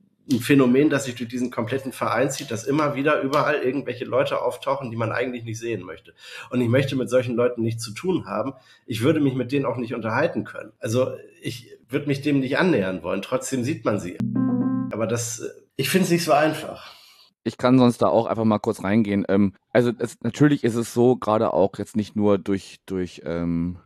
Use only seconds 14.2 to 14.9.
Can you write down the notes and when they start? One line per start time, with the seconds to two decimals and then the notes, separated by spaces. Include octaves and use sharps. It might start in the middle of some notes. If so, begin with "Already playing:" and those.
Already playing: B2 G3 A#3
14.35 C4
14.48 B3
14.61 C4